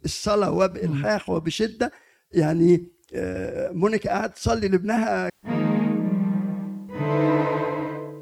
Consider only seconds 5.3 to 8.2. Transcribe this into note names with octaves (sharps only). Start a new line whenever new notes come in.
D#3 F3 G#3 A#3 D#4
D#3 F3 G3
D3 D#4 E4 B4 C5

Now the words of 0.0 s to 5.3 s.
الصلاة وبإلحاح وبشدة. يعني آه، مونيكا قعدت تصلي لابنها